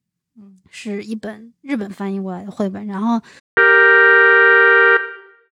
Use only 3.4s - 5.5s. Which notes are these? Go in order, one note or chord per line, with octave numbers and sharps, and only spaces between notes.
G4 A#4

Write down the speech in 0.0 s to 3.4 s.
嗯，是一本日本翻译过来的绘本，然后